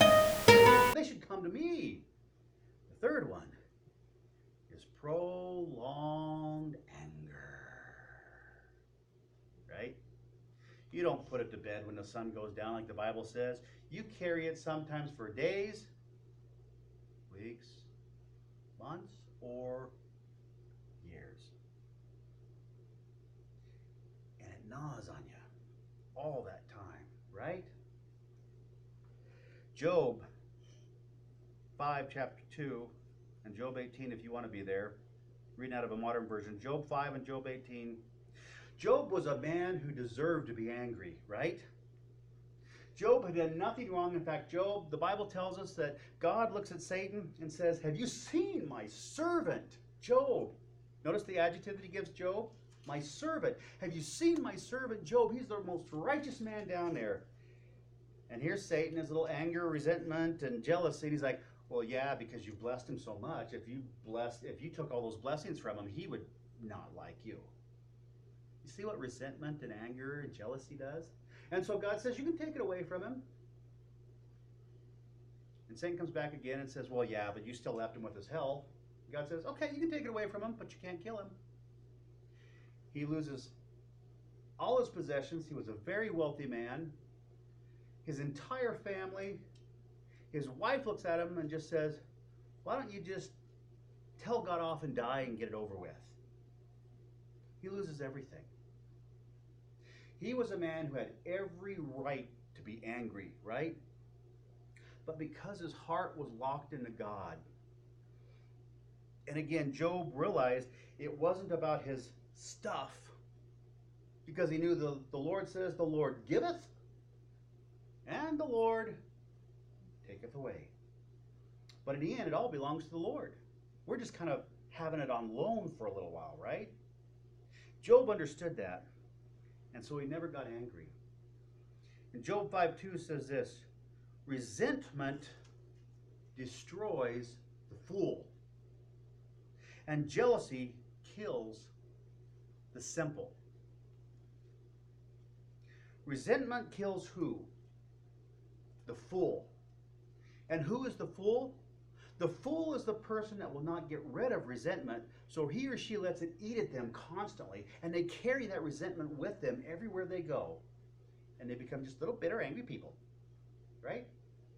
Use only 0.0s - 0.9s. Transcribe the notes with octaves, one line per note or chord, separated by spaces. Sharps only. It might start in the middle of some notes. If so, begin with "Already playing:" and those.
D#5
A#4
B3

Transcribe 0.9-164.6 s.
They should come to me. The third one is prolonged anger. Right? You don't put it to bed when the sun goes down like the Bible says. You carry it sometimes for days, weeks, months, or years. And it gnaws on you all that time, right? Job 5, chapter 2, and Job 18, if you want to be there. Reading out of a modern version. Job 5 and Job 18. Job was a man who deserved to be angry, right? Job had done nothing wrong. In fact, Job, the Bible tells us that God looks at Satan and says, Have you seen my servant, Job? Notice the adjective that he gives Job? My servant. Have you seen my servant Job? He's the most righteous man down there. And here's Satan, his little anger, resentment, and jealousy. And he's like, Well, yeah, because you blessed him so much. If you blessed, if you took all those blessings from him, he would not like you. You see what resentment and anger and jealousy does? And so God says, You can take it away from him. And Satan comes back again and says, Well, yeah, but you still left him with his health. God says, Okay, you can take it away from him, but you can't kill him. He loses all his possessions. He was a very wealthy man. His entire family. His wife looks at him and just says, Why don't you just tell God off and die and get it over with? He loses everything. He was a man who had every right to be angry, right? But because his heart was locked into God, and again, Job realized it wasn't about his stuff, because he knew the, the Lord says, The Lord giveth, and the Lord taketh away. But in the end, it all belongs to the Lord. We're just kind of having it on loan for a little while, right? Job understood that, and so he never got angry. And Job 5 2 says this resentment destroys the fool, and jealousy kills the simple. Resentment kills who? The fool. And who is the fool? The fool is the person that will not get rid of resentment, so he or she lets it eat at them constantly, and they carry that resentment with them everywhere they go. And they become just little bitter, angry people. Right?